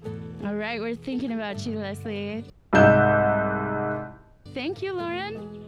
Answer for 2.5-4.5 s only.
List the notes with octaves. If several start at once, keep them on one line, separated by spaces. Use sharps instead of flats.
C2 G#2 D#5 G6 E7